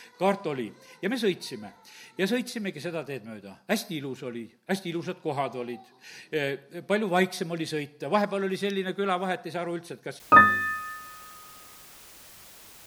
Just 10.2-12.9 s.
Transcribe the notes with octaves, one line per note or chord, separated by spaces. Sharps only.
D#6 A6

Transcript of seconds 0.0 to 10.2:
kaart oli. Ja me sõitsime ja sõitsimegi seda teed mööda. hästi ilus oli, hästi ilusad kohad olid, e, palju vaiksem oli sõita, vahepeal oli selline külavahet, ei saa aru üldse, et kas